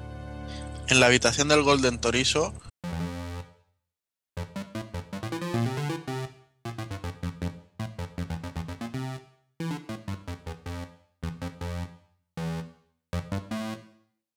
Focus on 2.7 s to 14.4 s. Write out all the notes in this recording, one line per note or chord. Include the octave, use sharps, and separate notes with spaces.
F2
E2
F2
F2
G2
A2
F2
G2
A2
E3
F3
A#2
C3
D3
E3
C3
A#2
A2
G2
F2
F2
F2
A2
F2
F2
E2
F2
E2
F2
A#2
C3
E3
D3
A2
G2
F2
E2
F2
E2
F2
F2
E2
F2
G2
A2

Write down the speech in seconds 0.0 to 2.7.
En la habitación del Golden Toriso,